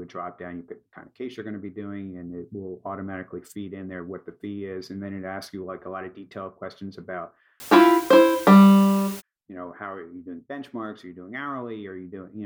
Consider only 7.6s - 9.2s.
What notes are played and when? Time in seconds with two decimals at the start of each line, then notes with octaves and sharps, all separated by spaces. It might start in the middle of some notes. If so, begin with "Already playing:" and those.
7.71 E4 F4 G4
8.10 E4 C5
8.47 G3 G5